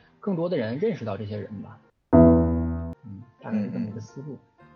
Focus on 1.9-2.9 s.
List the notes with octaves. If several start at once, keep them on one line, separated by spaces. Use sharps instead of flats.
E2